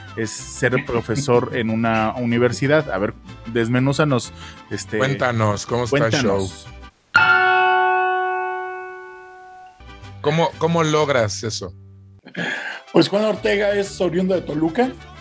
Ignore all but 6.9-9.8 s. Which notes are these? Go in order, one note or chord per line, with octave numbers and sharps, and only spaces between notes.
F#4 A5 F6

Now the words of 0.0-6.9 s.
es ser profesor en una universidad. A ver, desmenúzanos. Este, Cuéntanos, ¿cómo está el show?